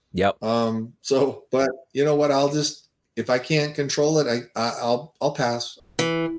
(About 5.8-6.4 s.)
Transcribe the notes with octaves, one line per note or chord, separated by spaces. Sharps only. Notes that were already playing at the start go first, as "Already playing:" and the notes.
E3